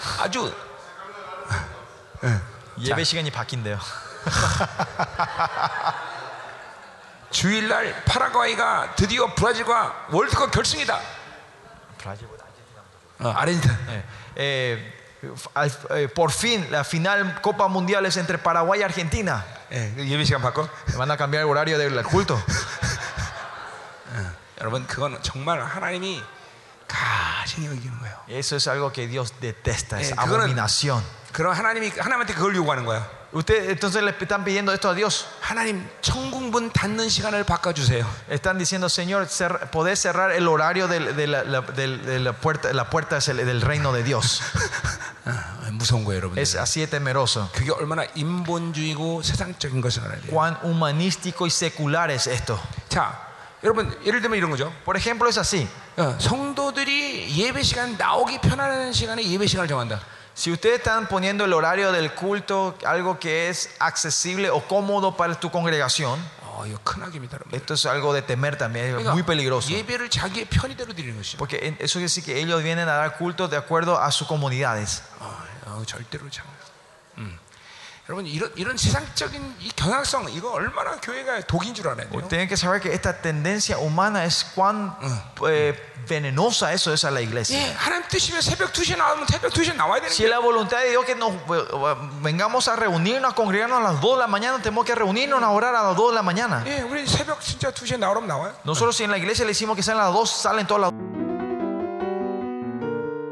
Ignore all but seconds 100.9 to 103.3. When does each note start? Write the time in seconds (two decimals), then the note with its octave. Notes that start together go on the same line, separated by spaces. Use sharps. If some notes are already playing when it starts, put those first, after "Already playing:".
Already playing: A2
100.99 F#3
101.14 D#4
101.19 B3 E4
101.29 F4
101.40 B3 F#4
101.50 F4
101.60 G3 E4
101.80 G3 F4
102.00 G3 F#4
102.20 B3
102.41 B3
102.62 A#2
102.81 D3 A#4
103.03 D3